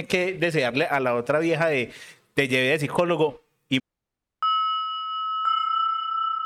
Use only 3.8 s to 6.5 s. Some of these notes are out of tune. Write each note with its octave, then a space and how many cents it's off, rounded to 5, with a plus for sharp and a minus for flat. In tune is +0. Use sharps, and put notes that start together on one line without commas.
E6 -35
E6 +5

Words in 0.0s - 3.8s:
que desearle a la otra vieja de te llevé de psicólogo y